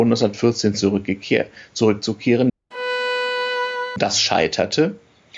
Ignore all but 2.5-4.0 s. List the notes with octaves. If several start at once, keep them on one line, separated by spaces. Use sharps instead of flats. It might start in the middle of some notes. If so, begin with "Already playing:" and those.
B4